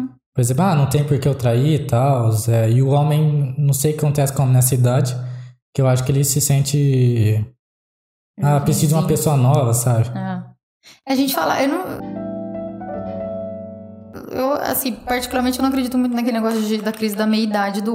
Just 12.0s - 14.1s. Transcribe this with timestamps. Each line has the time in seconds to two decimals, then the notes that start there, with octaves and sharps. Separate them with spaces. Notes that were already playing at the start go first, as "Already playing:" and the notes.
Already playing: A2 E3 G3 B3 D4 G5
12.16 E5
12.54 E5
12.68 E5
12.80 F#5
12.88 D5
12.94 G2 F#3 A3 E5
13.07 C#5
13.20 E5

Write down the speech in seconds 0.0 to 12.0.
por exemplo, ah, não tem por que eu trair e tal. é, e o homem, não sei o que acontece com o homem nessa idade, que eu acho que ele se sente. Ah, preciso de uma pessoa nova, sabe? É. A gente fala, eu não,